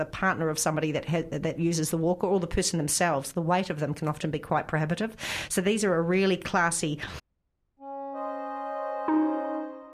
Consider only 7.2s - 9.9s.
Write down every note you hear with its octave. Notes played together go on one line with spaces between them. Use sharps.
C#4
C#4 C5 D#5
D#4